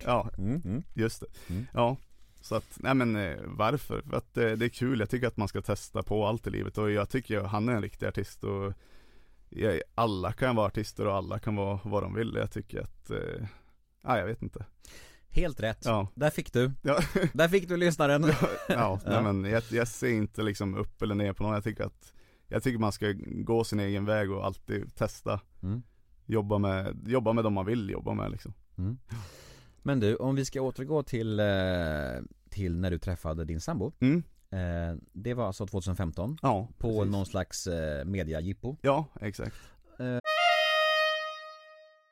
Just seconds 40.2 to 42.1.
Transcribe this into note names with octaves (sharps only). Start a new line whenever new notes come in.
D#5
F5
D#5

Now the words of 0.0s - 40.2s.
Ja, Mm, mm. just det. Mm. Ja, så att, nej men eh, varför? För att eh, det är kul, jag tycker att man ska testa på allt i livet och jag tycker han är en riktig artist och jag, alla kan vara artister och alla kan vara vad de vill. Jag tycker att, eh, ja jag vet inte. Helt rätt. Ja, Där fick du. ja, Där fick du lyssnaren. ja, nej Ja. men jag, jag ser inte liksom upp eller ner på någon. Jag tycker att, jag tycker man ska gå sin egen väg och alltid testa. Mm. Jobba med, jobba med de man vill jobba med liksom. Mm. Men du, om vi ska återgå till, eh, till när du träffade din sambo Mm, eh, Det var alltså 2015 ja På precis. någon slags eh, mediajippo Ja, exakt